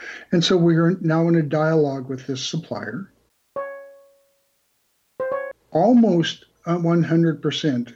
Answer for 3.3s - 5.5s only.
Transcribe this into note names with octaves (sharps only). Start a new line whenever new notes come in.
C#5
C5
C#5